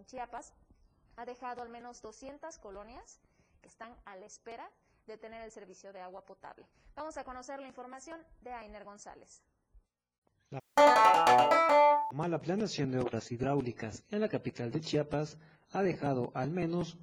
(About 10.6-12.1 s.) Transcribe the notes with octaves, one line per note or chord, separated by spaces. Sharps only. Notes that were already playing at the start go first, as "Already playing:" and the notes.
D4
B3
A3
F#3
E3
B2
D3
E4
D4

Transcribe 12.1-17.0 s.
mala planeación de obras hidráulicas en la capital de Chiapas ha dejado al menos